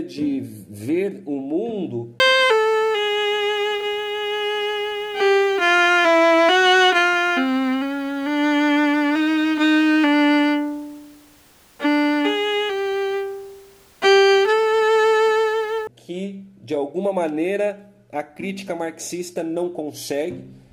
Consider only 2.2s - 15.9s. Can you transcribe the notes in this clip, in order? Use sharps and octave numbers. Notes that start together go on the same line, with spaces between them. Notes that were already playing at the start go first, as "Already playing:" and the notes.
Already playing: C5
A4
G#4
G#4
G4
F4
E4
F#4
F4
C4
C#4
D4
D#4
D#4
D4
D4
G#4
G4
G4
A4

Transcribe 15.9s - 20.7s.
que de alguma maneira a crítica marxista não consegue.